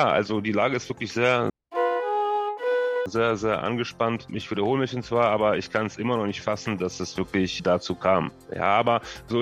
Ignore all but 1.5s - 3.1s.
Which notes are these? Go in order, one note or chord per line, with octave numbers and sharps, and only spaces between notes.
F4 B4
G#4
B4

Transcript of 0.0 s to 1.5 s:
also die Lage ist wirklich sehr,